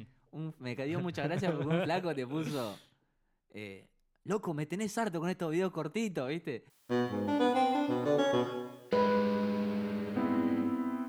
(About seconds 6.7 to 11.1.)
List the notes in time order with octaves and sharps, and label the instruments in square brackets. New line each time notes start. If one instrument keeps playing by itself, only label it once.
[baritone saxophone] B2
G#2
D4
B3
C4
D4
B2
D3
C#4
B2
[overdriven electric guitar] G#2 G3 [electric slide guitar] G#3 [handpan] B4
[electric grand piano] B3 C4 E4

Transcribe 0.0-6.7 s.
un- me dio mucha gracia porque un flaco te puso, eh, loco, me tenés harto con estos videos cortitos, ¿viste?